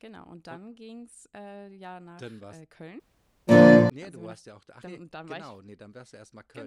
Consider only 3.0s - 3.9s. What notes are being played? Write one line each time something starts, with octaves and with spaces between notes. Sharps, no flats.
A#2 D3 F3 D5